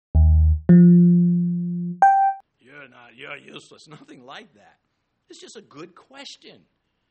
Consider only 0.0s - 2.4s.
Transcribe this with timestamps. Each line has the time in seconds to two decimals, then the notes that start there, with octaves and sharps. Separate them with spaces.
0.15 D#2
0.69 F3
2.02 G5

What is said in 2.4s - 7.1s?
You're not, you're useless. Nothing like that. It's just a good question.